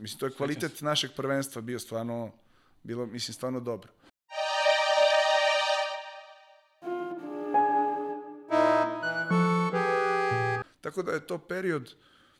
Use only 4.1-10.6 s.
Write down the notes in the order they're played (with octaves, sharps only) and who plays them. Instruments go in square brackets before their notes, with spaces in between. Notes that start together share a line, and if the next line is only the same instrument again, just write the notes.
[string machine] D5 D#5 G5 A#5
[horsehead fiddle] F4
D4 G#4
[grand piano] G#5
[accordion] A#2 D#4 E4
[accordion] E3 [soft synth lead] F#6
[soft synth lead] F3 [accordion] A4 C#6
[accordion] G4 G#4 [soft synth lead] B4
[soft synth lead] A#2